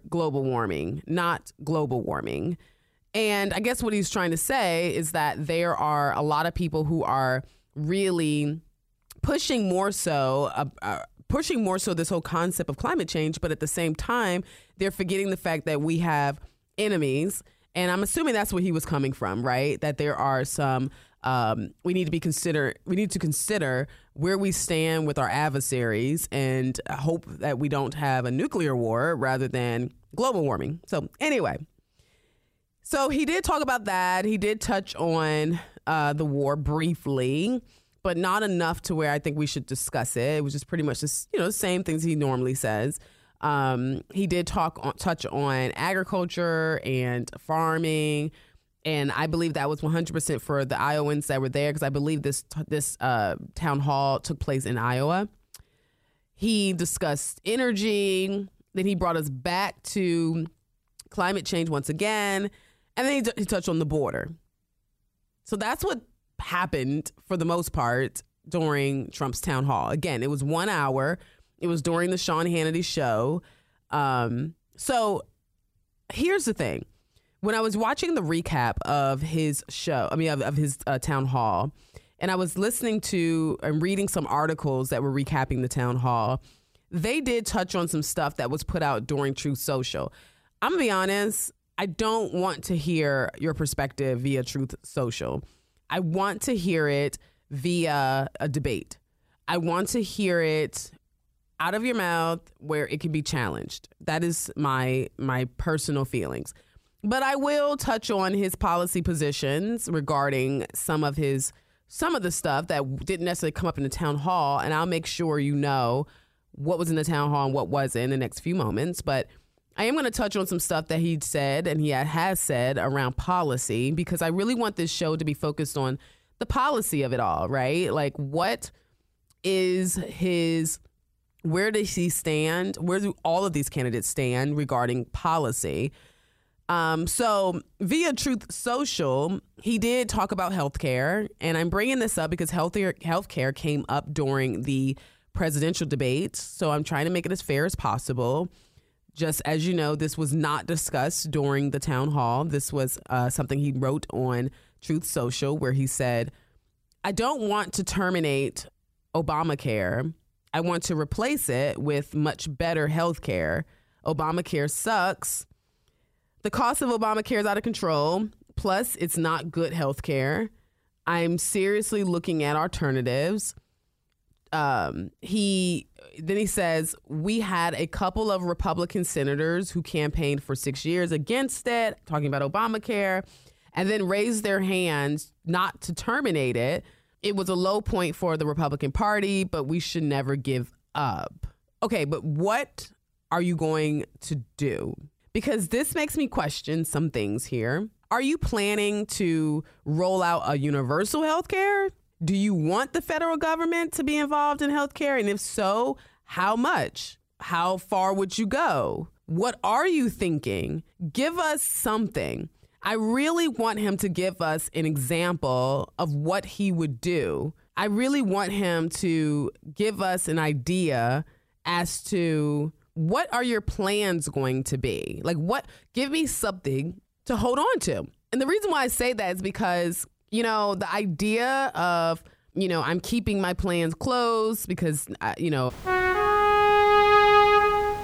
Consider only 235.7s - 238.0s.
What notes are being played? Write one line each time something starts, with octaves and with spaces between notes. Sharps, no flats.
F#4
G#4
G#4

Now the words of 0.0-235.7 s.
global warming not global warming. And i guess what he's trying to say is that there are a lot of people who are really pushing more so uh, uh, pushing more so this whole concept of climate change but at the same time they're forgetting the fact that we have enemies. And i'm assuming that's where he was coming from right? That there are some um, we need to be consider we need to consider where we stand with our adversaries and hope that we don't have a nuclear war rather than global warming. So anyway, so he did talk about that. He did touch on uh, the war briefly, but not enough to where I think we should discuss it. It was just pretty much just you know the same things he normally says. Um, he did talk on, touch on agriculture and farming and I believe that was 100% for the Iowans that were there because I believe this this uh, town hall took place in Iowa. He discussed energy. Then he brought us back to climate change once again, and then he, he touched on the border. So that's what happened for the most part during Trump's town hall. Again, it was one hour. It was during the Sean Hannity show. Um, so here's the thing when I was watching the recap of his show, I mean, of, of his uh, town hall, and I was listening to and reading some articles that were recapping the town hall, they did touch on some stuff that was put out during Truth Social. I'm gonna be honest, I don't want to hear your perspective via Truth Social. I want to hear it via a debate. I want to hear it out of your mouth where it can be challenged. That is my my personal feelings. But I will touch on his policy positions regarding some of his some of the stuff that didn't necessarily come up in the town hall, and I'll make sure you know what was in the town hall and what wasn't in the next few moments. But I am going to touch on some stuff that he said and he has said around policy because I really want this show to be focused on the policy of it all, right? Like, what is his, where does he stand? Where do all of these candidates stand regarding policy? Um, so via Truth Social, he did talk about healthcare, and I'm bringing this up because healthier healthcare came up during the presidential debates. So I'm trying to make it as fair as possible. Just as you know, this was not discussed during the town hall. This was uh, something he wrote on Truth Social, where he said, "I don't want to terminate Obamacare. I want to replace it with much better healthcare. Obamacare sucks." The cost of Obamacare is out of control. Plus, it's not good health care. I'm seriously looking at alternatives. Um, he then he says we had a couple of Republican senators who campaigned for six years against it, talking about Obamacare, and then raised their hands not to terminate it. It was a low point for the Republican Party, but we should never give up. Okay, but what are you going to do? Because this makes me question some things here. Are you planning to roll out a universal health care? Do you want the federal government to be involved in health care? And if so, how much? How far would you go? What are you thinking? Give us something. I really want him to give us an example of what he would do. I really want him to give us an idea as to what are your plans going to be? Like, what, give me something to hold on to. And the reason why I say that is because, you know, the idea of, you know, I'm keeping my plans closed because, I, you know,